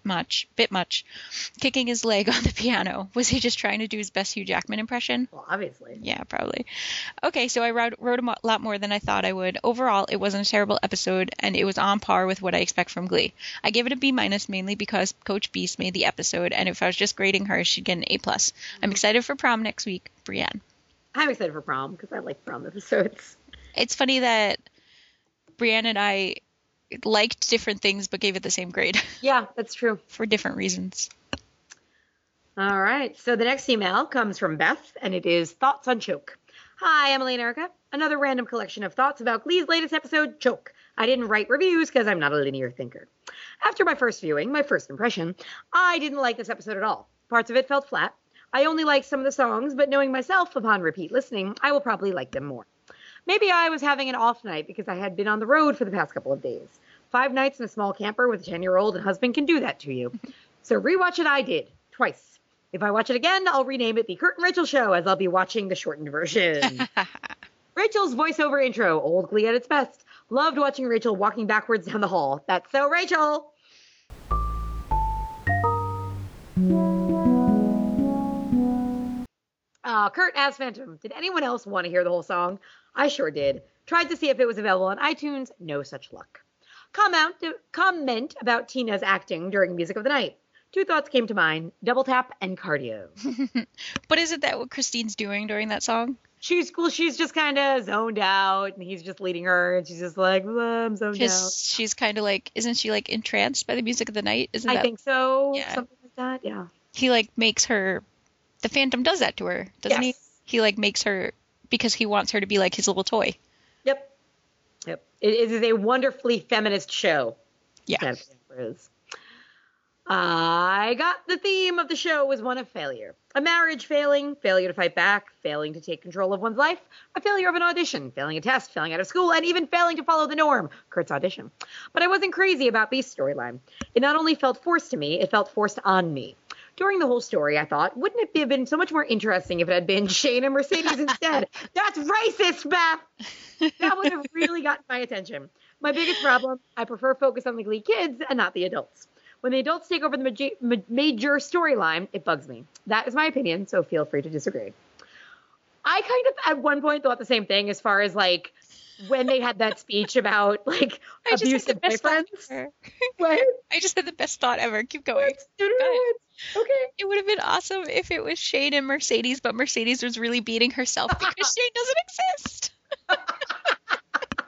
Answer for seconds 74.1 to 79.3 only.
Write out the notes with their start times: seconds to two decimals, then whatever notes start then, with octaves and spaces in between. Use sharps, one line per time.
74.31 A1 D6
74.91 G1 A5
75.47 G2 F5 A#6
75.64 A#4 A#5 D#6
76.57 F#3
76.70 E4
77.09 E4
77.25 B3
77.48 G#3
77.99 C#4
78.52 B3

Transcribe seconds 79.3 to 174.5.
Uh, Kurt as Phantom. Did anyone else want to hear the whole song? I sure did. Tried to see if it was available on iTunes. No such luck. Comment, comment about Tina's acting during Music of the Night. Two thoughts came to mind double tap and cardio. But isn't that what Christine's doing during that song? she's cool. She's just kind of zoned out, and he's just leading her, and she's just like, "Well, I'm zoned out. She's kind of like, isn't she like entranced by the music of the night? Isn't I that think so. Yeah. Something like that. Yeah. he like makes her? The Phantom does that to her, doesn't Yes. he? He like makes her because he wants her to be like his little toy. Yep. It, it is a wonderfully feminist show. Yeah. That Panther is. I got the theme of the show was one of failure. A marriage failing, failure to fight back, failing to take control of one's life, a failure of an audition, failing a test, failing out of school, and even failing to follow the norm. Kurt's audition. But I wasn't crazy about Beiste's storyline. It not only felt forced to me, it felt forced on me. During the whole story, I thought, wouldn't it have been so much more interesting if it had been Shane and Mercedes instead? That's racist, Beth! That would have really gotten my attention. My biggest problem, I prefer focus on the Glee kids and not the adults. When the adults take over the ma- major storyline, it bugs me. That is my opinion, so feel free to disagree. I kind of at one point thought the same thing as far as like when they had that speech about like I just had the abusive best boyfriends. What? I just had the best thought ever. Keep going. No, no, no, Okay. It would have been awesome if it was Shane and Mercedes, but Mercedes was really beating herself because Shane doesn't exist.